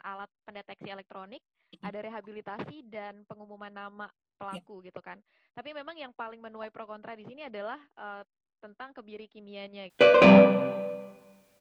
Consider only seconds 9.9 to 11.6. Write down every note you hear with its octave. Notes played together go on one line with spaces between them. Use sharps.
B4 D5
C5
F2 C3 G3 B4 D5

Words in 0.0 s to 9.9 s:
alat pendeteksi elektronik, mm-hmm. ada rehabilitasi dan pengumuman nama pelaku gitu kan. Tapi memang yang paling menuai pro kontra di sini adalah uh, tentang kebiri kimianya